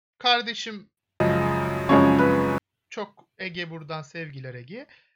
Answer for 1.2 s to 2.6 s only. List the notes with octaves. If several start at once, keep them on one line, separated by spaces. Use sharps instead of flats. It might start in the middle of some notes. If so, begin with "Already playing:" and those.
Already playing: F#2 C#3 F3 G#3 D#5
F#2 C#3 F3 G#3 C#5
B4